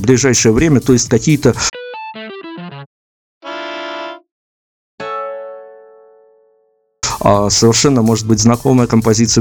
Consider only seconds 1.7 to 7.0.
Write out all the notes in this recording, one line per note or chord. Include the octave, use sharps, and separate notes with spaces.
B4
A5
A3
G4
E4
F3
C#3
D4 E4 F4
A4 C#5 E5 F#5 G#5